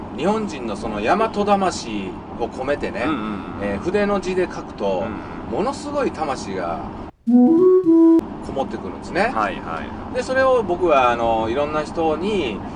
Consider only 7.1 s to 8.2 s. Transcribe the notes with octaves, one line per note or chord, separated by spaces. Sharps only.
A#3
B3
E4
F#4
E4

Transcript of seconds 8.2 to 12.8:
こもってくるんですね、はいはい。でそれを僕はあのいろんな人に